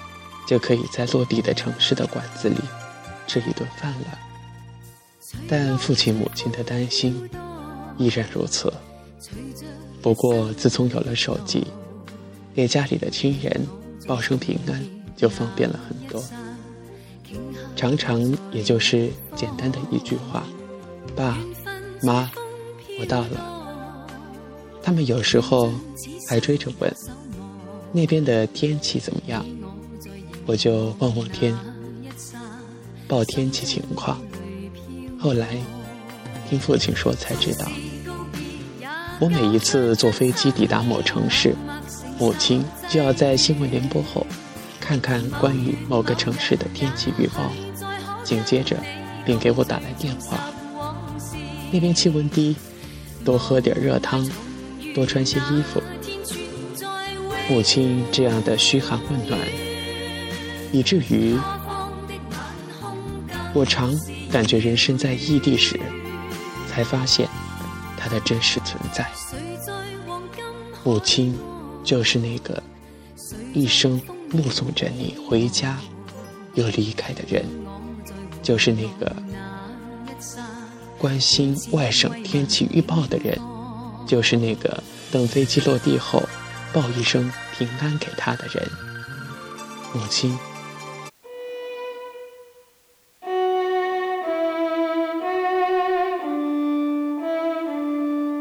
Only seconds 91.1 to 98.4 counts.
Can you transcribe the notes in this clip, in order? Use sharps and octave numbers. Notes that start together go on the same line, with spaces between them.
B4
F#4
E4
F#4
D4
E4
D4